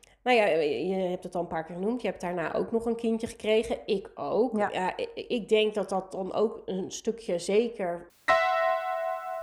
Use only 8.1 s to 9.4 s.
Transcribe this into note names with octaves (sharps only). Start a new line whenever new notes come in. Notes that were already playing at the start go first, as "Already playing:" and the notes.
E5 F#5 C6 E6 A#6 B6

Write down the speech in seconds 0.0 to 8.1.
nou ja, je hebt het al een paar keer genoemd. Je hebt daarna ook nog een kindje gekregen. Ik ook. Ja. ik, ik denk dat dat dan ook een stukje zeker...